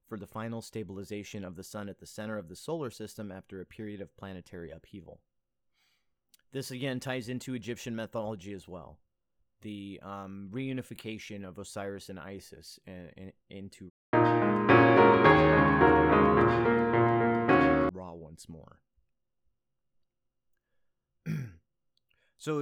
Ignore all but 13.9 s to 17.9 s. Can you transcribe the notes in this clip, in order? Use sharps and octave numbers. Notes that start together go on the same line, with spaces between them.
A#2 D#4
G#3
A#2 C#4 F#4
G#3 F#4 A#4
A#4
D#2 G#4 C#5
C#3 G#3
D#2 F#4 A#4
C#3 G#3
A#2
A#3
A#2
A#3
D#2 C#4 F#4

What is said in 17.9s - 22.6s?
Ra once more. so